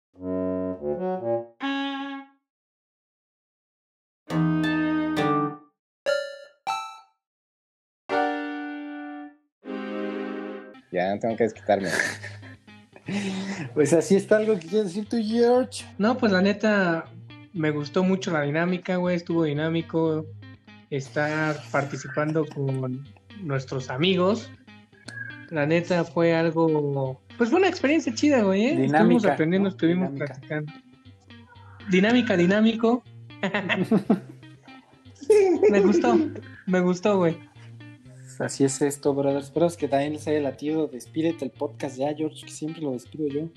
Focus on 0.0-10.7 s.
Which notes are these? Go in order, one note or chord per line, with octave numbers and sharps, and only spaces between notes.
F#2
D2
F#3
A#2
C#4
E2 D#4
A5
D3 G3
C#5 D5 F6
G5 A5 E6
D4 G4 A#4 D5 F#5
G#3 C4 D#4 F#4 G4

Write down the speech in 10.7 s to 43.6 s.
Ya tengo que desquitarme. Pues así está algo que quieres decir tú, George. No, pues la neta, me gustó mucho la dinámica, güey. Estuvo dinámico estar participando con nuestros amigos. La neta fue algo. Pues fue una experiencia chida, güey. ¿eh? Estuvimos aprendiendo, ¿no? estuvimos Dinámica. practicando. Dinámica, dinámico. me gustó, me gustó, güey. Así es esto, brothers. Espero que también les haya latido. Despídete el podcast ya, George, que siempre lo despido yo.